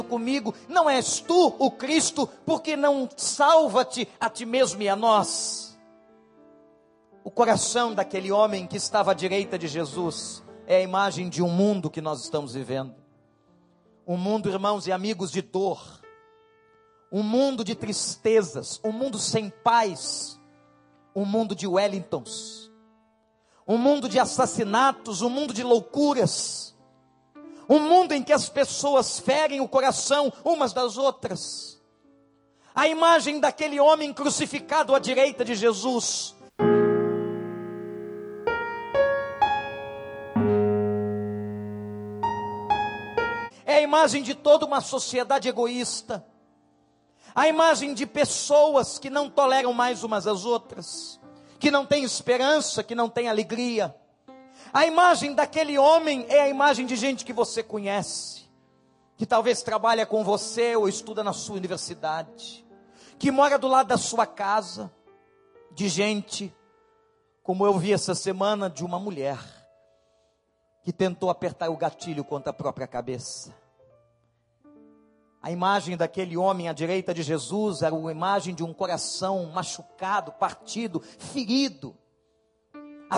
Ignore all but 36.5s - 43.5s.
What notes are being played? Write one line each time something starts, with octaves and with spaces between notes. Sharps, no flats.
A#2 F3 G#3 G#4
A#4
C#5
G#5
G#2 G#3
A#5
G#5
A#4